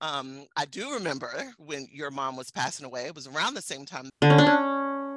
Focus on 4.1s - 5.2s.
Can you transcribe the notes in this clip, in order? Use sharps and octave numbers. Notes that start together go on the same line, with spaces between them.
D3
C#4
D4
C#4